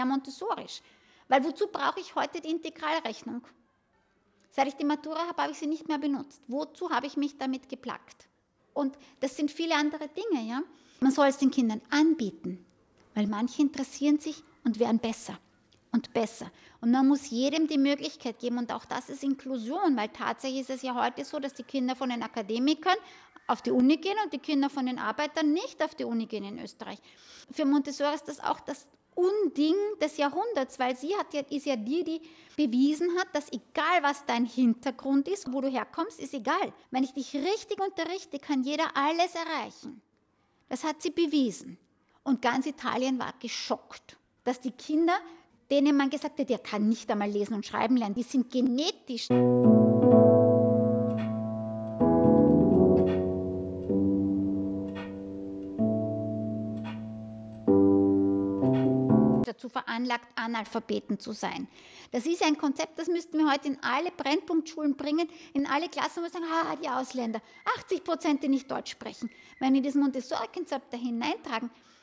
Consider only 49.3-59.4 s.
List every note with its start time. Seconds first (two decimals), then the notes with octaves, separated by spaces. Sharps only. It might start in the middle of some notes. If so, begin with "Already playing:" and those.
Already playing: B2 B3
49.64 A2 A3
50.02 B3
50.11 A2 A3
52.00 E2 E3
52.24 D2 D3
52.37 D3
52.47 E2 E3
52.60 G3
52.71 F#2 F#3
53.89 G2 G3
55.78 A2 A3
57.67 G2 G3
58.62 C3
58.85 C3
59.09 D2 D3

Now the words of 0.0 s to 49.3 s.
montessorisch. Weil wozu brauche ich heute die Integralrechnung? Seit ich die Matura habe, habe ich sie nicht mehr benutzt. Wozu habe ich mich damit geplagt? Und das sind viele andere Dinge, ja. Man soll es den Kindern anbieten, weil manche interessieren sich und werden besser und besser. Und man muss jedem die Möglichkeit geben, und auch das ist Inklusion, weil tatsächlich ist es ja heute so, dass die Kinder von den Akademikern auf die Uni gehen und die Kinder von den Arbeitern nicht auf die Uni gehen in Österreich. Für Montessori ist das auch das Unding des Jahrhunderts, weil sie hat ja, ist ja die, die bewiesen hat, dass egal was dein Hintergrund ist, wo du herkommst, ist egal. Wenn ich dich richtig unterrichte, kann jeder alles erreichen. Das hat sie bewiesen. Und ganz Italien war geschockt, dass die Kinder denen man gesagt hat, der kann nicht einmal lesen und schreiben lernen. Die sind genetisch